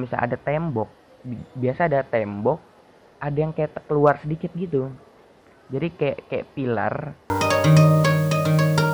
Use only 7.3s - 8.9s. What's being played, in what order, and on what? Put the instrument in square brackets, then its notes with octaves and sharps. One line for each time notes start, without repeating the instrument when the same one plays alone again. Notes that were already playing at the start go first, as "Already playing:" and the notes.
Already playing: [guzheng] G2 A#4
D#5
C#5
D#3
D#5
D#3 C#5
D#5
D#3
C#5
A#4